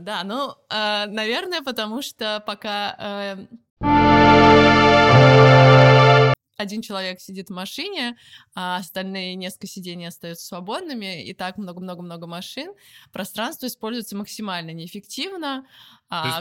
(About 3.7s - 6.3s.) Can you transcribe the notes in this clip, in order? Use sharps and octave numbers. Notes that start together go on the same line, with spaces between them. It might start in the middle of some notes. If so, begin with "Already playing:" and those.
F1 D4 A4 D5 F5
C3